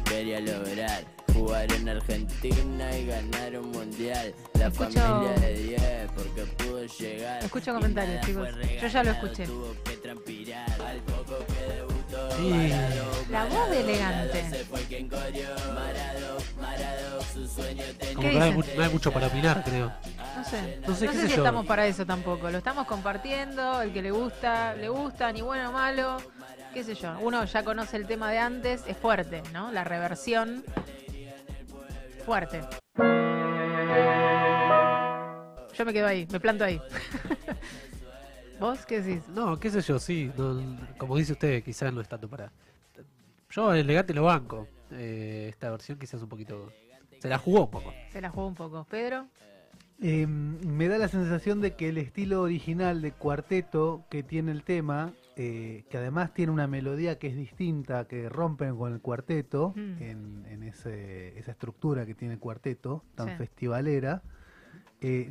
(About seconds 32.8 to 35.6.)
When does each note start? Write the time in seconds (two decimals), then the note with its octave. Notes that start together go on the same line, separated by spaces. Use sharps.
32.98 E3 A#3 C#5 F5
33.89 B2 B3 B4
34.70 D#5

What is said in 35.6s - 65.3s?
Yo me quedo ahí, me planto ahí. ¿Vos qué decís? No, qué sé yo, sí. no, como dice usted, quizás no es tanto para. Yo elegante lo banco. Eh, esta versión quizás un poquito. Se la jugó un poco. Se la jugó un poco. Pedro, Eh, me da la sensación de que el estilo original de cuarteto que tiene el tema, eh, que además tiene una melodía que es distinta, que rompen con el cuarteto, Mm. en, en ese- esa estructura que tiene el cuarteto, tan Sí. festivalera, eh,